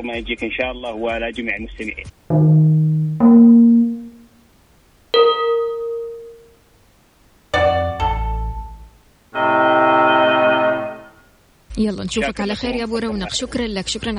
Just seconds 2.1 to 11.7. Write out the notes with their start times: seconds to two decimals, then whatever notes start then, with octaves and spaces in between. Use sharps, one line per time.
2.30 D#3
3.20 A#3
5.14 A#4
7.54 F2 F#4 D5
8.00 A1 A4
9.33 A2 C3 D#5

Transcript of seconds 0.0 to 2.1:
ما يجيك إن شاء الله وعلى جميع المستمعين.